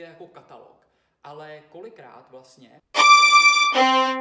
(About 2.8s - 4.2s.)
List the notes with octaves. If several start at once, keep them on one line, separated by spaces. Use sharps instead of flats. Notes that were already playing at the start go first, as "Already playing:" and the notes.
D6
C4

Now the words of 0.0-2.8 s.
jako katalog. Ale kolikrát vlastně